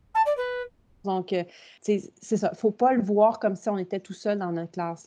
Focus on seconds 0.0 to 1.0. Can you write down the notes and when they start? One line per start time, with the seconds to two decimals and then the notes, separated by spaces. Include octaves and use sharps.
0.14 A5
0.25 D5
0.37 B4